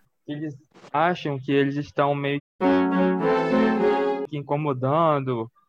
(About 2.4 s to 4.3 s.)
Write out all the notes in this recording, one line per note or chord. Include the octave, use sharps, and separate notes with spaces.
F#3 A3 C#4
F#3 C#4
E3 C4 A4
F#3 A3 C4
F#3 C#4 G#4